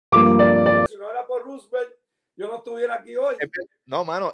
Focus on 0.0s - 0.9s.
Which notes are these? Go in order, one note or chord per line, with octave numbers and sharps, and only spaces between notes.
G2 F3 A#3 D6
D5
D5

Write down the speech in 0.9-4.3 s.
Si no era por Roosevelt, yo no estuviera aquí hoy. No, mano.